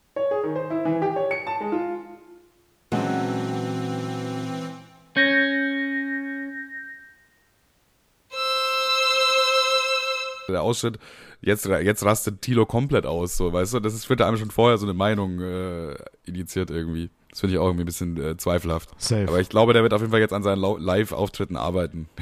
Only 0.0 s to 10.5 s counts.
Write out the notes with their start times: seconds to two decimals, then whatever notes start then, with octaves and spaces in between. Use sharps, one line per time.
0.16 C#5
0.31 G#4
0.44 D#3
0.56 C5
0.70 E4
0.85 E3
1.02 G4
1.16 C#5
1.31 C#7
1.47 A5
1.60 G#3
1.72 F4
2.92 A#2 D3 E3 F#3 G#3 C4 C#4
5.17 C#4 G6 A#6
8.35 C5 E6